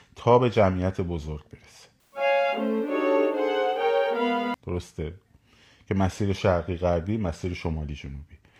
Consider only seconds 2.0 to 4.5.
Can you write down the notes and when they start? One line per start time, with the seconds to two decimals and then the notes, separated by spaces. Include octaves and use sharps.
2.15 C#5 F5 G#5
2.56 A3 C#4 C5
2.86 D4 D#4 F#4 G4 A4 C#5
3.33 G#4 A4 C5 F#5
3.76 G#4 A#4 C#5 G5
4.14 G#3 B3 F5 B5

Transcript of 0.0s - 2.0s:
تا به جمعیت بزرگ برسه.